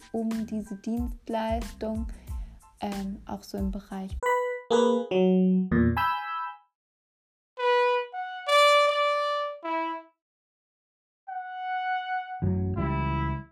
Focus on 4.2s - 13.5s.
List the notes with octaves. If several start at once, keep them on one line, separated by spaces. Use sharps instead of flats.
B4 B5
A#3 G#4 B4
F#3
E2 A#2
G#5 B5 E6 G6
B4
F#5
D5
D5
E4
F#5
A1 F#2 F#3
C#2 E3 G3 E4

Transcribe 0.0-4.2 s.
um diese Dienstleistung ähm, auch so im Bereich